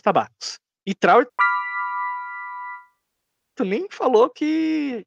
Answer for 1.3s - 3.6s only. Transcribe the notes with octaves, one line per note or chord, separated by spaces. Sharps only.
B5 D6 F6 B6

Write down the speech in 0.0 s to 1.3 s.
tabacos. E Trauer